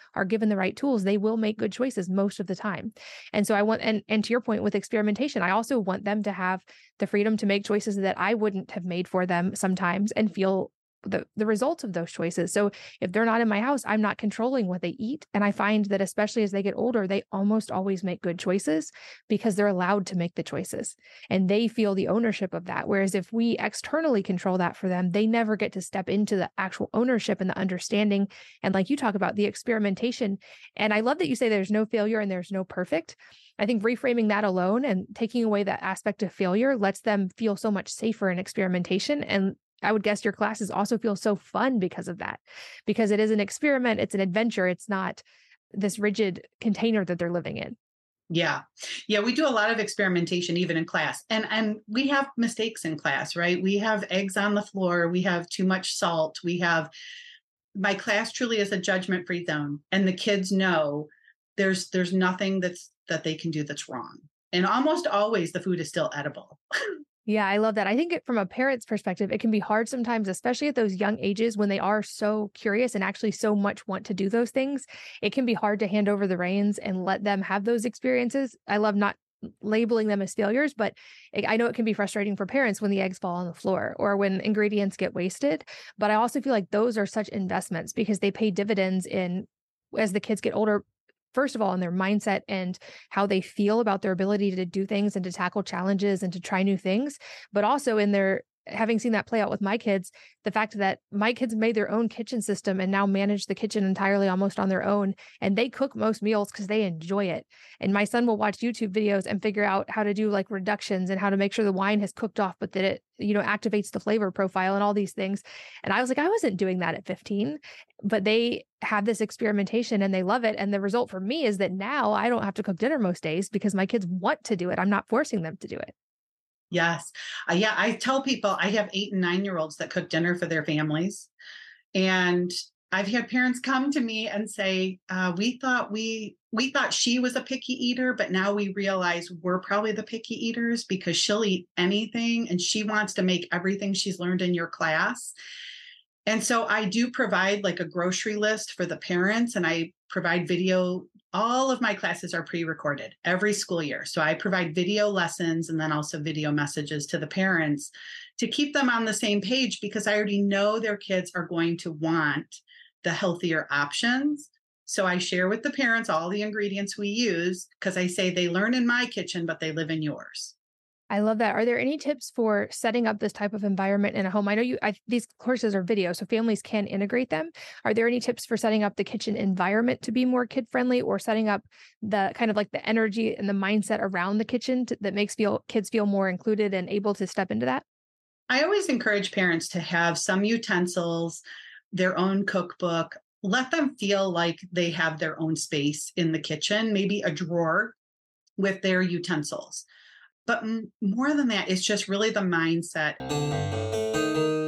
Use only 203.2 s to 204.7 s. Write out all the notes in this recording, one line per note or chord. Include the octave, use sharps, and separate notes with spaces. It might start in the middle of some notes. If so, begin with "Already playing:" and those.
Already playing: C2
D3 D4
G2
A2
A3
D#3 D#4
D#3